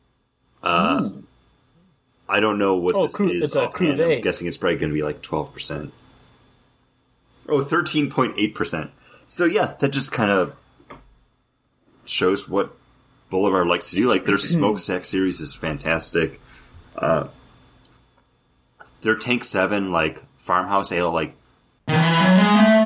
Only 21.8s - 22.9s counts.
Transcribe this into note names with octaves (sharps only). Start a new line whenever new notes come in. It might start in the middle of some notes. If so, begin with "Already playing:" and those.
D#3
E3
F#3
G#3
A3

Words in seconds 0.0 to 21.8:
Uh, I don't know what Oh, this cru- is. it's a. I'm guessing it's probably going to be like 12%. Oh, 13.8%. So yeah, that just kind of shows what Boulevard likes to do. Like their smokestack series is fantastic. Uh, their Tank Seven, like farmhouse ale, like